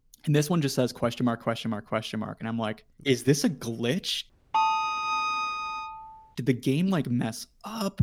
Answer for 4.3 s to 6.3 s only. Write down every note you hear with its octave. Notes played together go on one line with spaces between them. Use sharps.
A5 D#6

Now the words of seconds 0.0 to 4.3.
And this one just says question mark, question mark, question mark. And I'm like, is this a glitch?